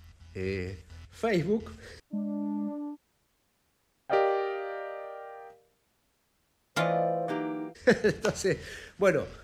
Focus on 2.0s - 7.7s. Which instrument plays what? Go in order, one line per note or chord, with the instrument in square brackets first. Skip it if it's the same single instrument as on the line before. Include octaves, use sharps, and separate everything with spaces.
[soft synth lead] G#3 [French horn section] D4
[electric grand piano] G4 A#4 D5 D#5 F5 G5
[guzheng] E3 F4 [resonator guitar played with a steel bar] A3 D5 D#5 [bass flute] C5
[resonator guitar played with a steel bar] F#3 A#3 G4 [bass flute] D#4